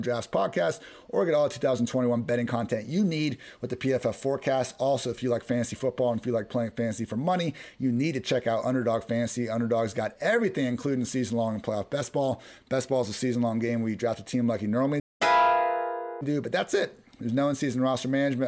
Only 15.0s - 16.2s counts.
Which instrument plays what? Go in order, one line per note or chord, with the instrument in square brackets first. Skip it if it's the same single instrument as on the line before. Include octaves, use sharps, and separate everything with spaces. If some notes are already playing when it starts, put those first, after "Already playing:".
[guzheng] F4 G#4 A#4 B4 E5 G#5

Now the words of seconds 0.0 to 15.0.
drafts podcast, or get all the 2021 betting content you need with the PFF forecast. Also, if you like fantasy football and if you like playing fantasy for money, you need to check out Underdog Fantasy. Underdog's got everything, including season long and playoff best ball. Best ball is a season long game where you draft a team like you normally